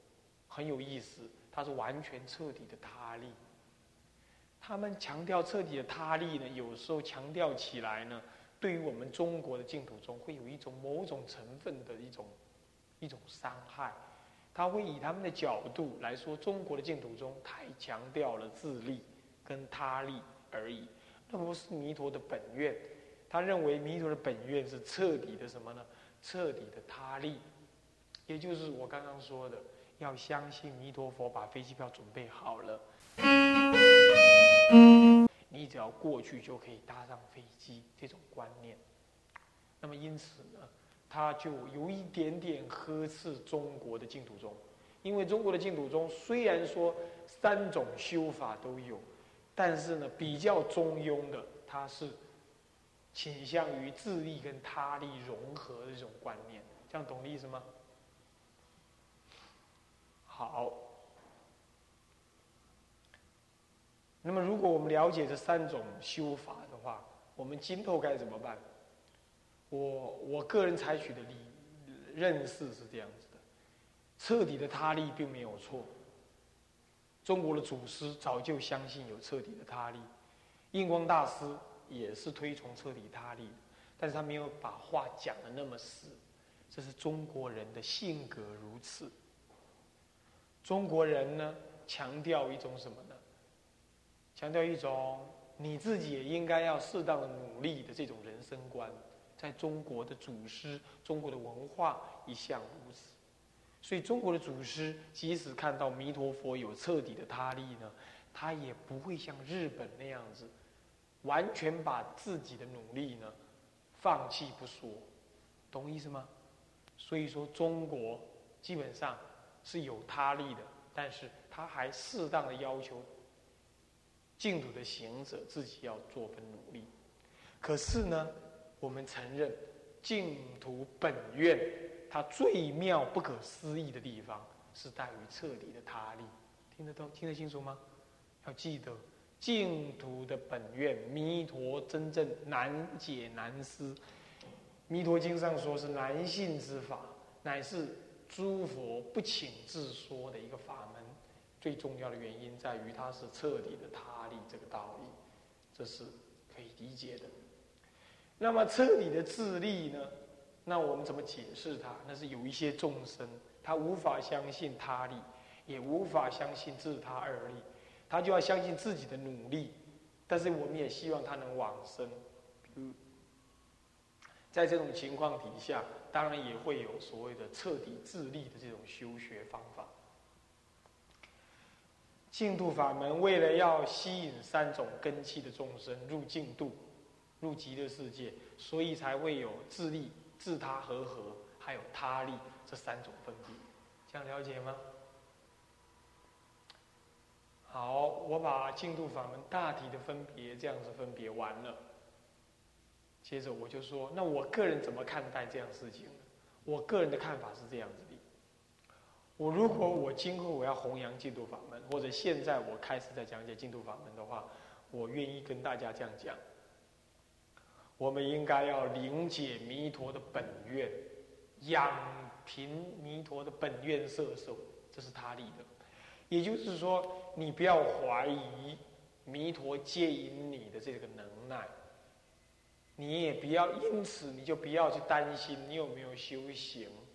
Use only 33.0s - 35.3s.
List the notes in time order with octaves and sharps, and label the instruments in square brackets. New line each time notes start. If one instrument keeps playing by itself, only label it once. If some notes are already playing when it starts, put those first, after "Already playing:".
[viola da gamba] C#4
B4
D#5
A#3